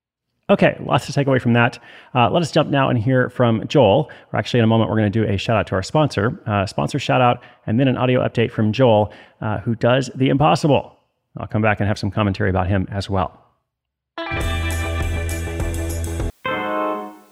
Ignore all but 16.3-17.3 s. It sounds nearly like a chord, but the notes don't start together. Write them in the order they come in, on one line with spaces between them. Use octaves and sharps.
C5 A4 D#4 F#4 G#3